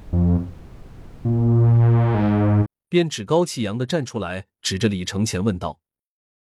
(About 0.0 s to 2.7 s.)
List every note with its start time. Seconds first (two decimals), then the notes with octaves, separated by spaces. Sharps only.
0.13 F2
1.25 A#2
2.14 G#2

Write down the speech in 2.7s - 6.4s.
便趾高气扬的站出来，指着李承前问道